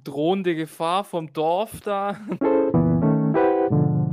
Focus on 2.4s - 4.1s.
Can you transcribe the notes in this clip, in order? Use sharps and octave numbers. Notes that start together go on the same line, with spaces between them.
C#4 E4 G#4 A4 C5
C#2 F#2 A#2 E3 B3
D#3 A3 C#4
E4 G4 B4 C5 F#5
G#2 B2 D3 F3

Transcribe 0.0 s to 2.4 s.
drohende Gefahr vom Dorf da